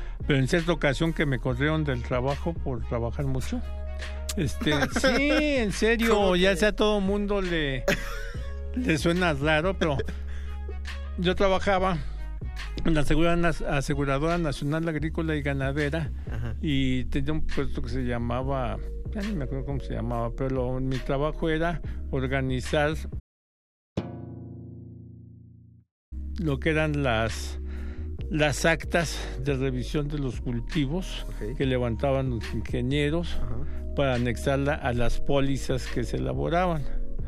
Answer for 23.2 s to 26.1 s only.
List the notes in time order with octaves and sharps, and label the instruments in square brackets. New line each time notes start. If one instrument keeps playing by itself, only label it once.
[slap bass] F2 A#2 C#3 E3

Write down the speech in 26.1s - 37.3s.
lo que eran las las actas de revisión de los cultivos que levantaban los ingenieros para anexarla a las pólizas que se elaboraban.